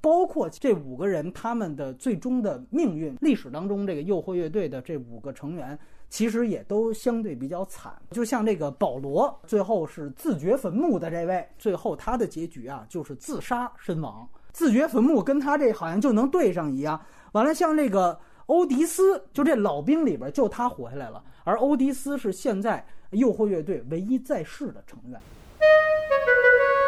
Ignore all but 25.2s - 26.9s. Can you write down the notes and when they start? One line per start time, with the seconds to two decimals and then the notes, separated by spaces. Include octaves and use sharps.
25.62 D#5
26.11 C#5
26.27 B4
26.43 B4
26.59 C#5